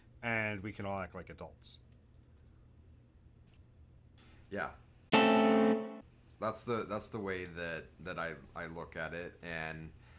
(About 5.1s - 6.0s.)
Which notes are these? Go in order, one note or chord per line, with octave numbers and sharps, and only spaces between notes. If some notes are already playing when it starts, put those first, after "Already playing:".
A3 C4 C#4 A4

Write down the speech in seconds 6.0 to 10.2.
that's the that's the way that that I I look at it. And